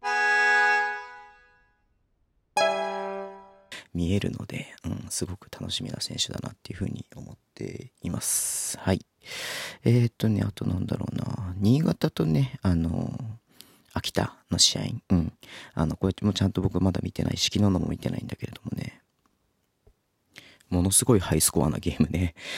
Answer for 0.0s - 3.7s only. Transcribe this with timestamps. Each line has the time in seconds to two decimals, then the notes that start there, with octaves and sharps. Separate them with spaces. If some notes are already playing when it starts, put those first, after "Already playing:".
0.04 B3 G#4
2.57 G3 D5 E5 G#5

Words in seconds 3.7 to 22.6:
見えるので、うん、すごく楽しみな選手だなっていうふうに思っています。はい。えー、っとね、あとなんだろうな、新潟とね、あの、秋田の試合、うん。あの、これもちゃんと僕まだ見てないし、昨日のも見てないんだけれどもね、ものすごいハイスコアなゲームね。